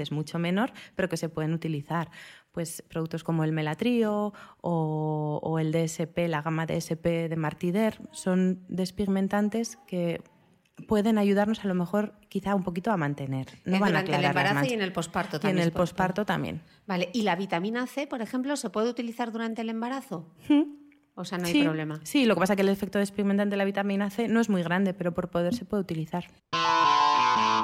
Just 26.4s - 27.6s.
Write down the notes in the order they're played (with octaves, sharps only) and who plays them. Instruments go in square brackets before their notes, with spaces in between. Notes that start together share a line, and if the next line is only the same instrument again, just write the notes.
[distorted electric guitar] E3 [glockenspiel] C6
[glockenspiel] A5
B5
C6
[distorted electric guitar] D3 [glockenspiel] B5
[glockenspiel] A5
[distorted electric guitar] B2 [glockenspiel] B5
[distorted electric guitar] A2